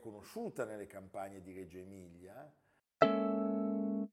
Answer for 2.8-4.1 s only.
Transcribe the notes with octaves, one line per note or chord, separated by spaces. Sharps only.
G#3 A#3 C#4 A4 E5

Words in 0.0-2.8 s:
conosciuta nelle campagne di Reggio Emilia,